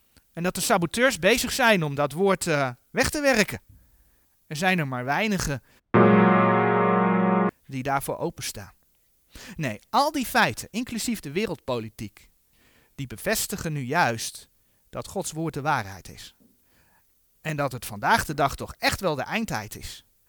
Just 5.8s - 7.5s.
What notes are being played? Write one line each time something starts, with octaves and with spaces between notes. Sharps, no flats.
A#2 F#3 G#3